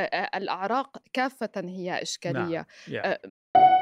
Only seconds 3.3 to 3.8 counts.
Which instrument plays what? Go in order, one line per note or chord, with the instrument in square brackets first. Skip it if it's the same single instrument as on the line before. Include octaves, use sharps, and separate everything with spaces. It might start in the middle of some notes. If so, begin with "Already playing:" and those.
[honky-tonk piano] F#5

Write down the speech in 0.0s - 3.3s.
الأعراق كافة هي إشكالية Yeah.